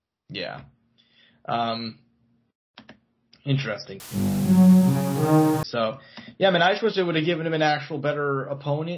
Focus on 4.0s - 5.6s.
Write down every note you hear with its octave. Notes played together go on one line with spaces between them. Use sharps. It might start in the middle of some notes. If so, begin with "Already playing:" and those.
G1
F#3
C#3
D#3